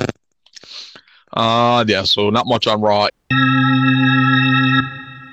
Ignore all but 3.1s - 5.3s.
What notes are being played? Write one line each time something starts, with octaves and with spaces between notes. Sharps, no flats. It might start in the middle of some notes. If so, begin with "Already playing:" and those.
C3 G#5 E6 A#6